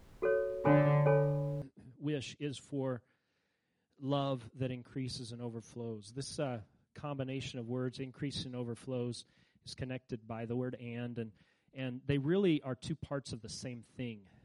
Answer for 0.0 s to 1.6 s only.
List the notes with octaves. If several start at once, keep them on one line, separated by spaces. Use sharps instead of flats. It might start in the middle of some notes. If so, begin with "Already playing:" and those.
F#4 A4 C#5
D3 A4 C#5 G#5 B5
A4 C#5 G#5 B5